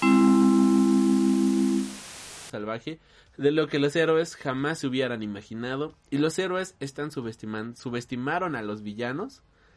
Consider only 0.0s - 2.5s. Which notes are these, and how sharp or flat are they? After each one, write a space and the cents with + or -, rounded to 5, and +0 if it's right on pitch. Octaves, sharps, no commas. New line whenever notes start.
G#3 -40 C4 +0 E4 +15